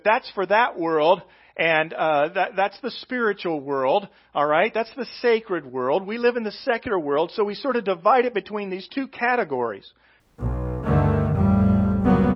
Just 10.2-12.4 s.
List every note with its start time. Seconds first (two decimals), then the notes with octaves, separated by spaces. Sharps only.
10.38 B1
10.85 D2 G2 D3 D#3 A3
11.31 A1 F2 A2 G3
12.01 F1 C#2 F#3 G3 A#3 B3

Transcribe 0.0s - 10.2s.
that's for that world, and uh, that, that's the spiritual world, all right? That's the sacred world. We live in the secular world, so we sort of divide it between these two categories.